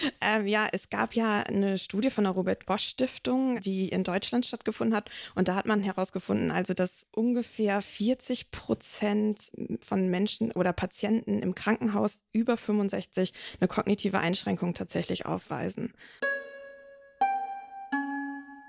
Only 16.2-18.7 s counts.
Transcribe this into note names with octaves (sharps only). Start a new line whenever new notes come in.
C#5
G5
C#4